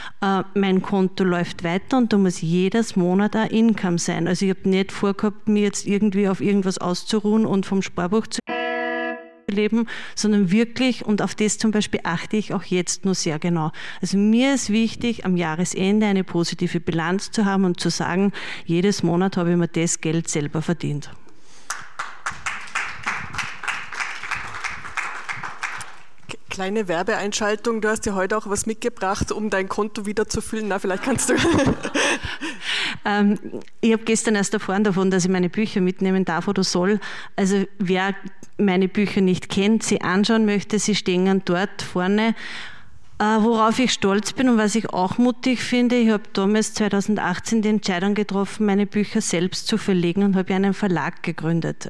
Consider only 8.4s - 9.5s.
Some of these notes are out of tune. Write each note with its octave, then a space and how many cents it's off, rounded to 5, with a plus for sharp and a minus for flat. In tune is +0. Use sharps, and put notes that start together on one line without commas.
B3 -40 E4 +0